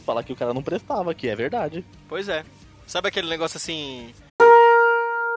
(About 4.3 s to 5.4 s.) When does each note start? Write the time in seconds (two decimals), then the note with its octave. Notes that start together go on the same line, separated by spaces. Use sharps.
4.40 A#4